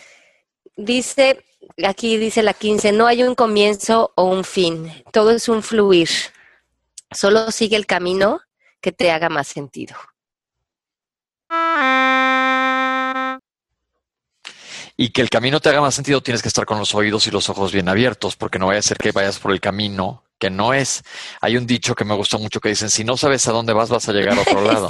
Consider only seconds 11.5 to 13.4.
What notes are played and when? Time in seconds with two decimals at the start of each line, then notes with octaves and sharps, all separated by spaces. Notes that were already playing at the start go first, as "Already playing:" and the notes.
Already playing: E4
11.76 D4
11.81 C4
13.14 C4